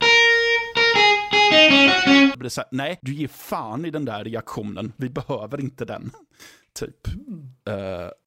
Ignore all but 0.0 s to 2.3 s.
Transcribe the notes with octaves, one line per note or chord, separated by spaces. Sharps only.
A#4
A#4
G#4
G#4
D#4
C#4
F#4
C#4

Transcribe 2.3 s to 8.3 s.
blir så här, nej, du ger fan i den där reaktionen. Vi behöver inte den. typ. Mm. Uh,